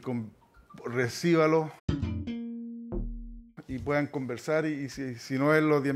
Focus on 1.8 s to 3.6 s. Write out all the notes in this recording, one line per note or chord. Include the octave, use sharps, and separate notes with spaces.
C#3
F2 A2 D4
A#3
D#1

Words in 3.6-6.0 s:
y puedan conversar y, si, no es los 10